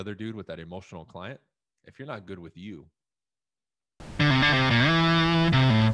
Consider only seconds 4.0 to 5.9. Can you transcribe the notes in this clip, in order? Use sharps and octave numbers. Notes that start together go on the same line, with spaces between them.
D3
C3
D3
C3
A#2
E3
C3
A2